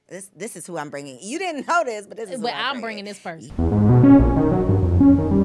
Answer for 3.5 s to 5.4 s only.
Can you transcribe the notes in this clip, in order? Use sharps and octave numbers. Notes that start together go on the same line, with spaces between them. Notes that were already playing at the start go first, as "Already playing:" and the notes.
E2
G#2
B2
C#4
A#1
D#3
F#3
G2
F2
C#4
D#3
G3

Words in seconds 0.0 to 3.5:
This this is who I'm bringing. You didn't know this, but this is. who But I'm bringing. bringing this person.